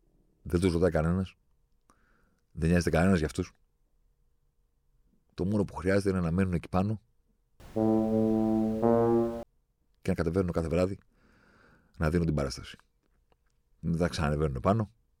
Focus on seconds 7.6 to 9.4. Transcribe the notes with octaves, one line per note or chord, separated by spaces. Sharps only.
A2
A2
A#2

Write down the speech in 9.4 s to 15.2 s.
και να κατεβαίνουν κάθε βράδυ να δίνουν την παράσταση. Δεν θα ξανανεβαίνουν πάνω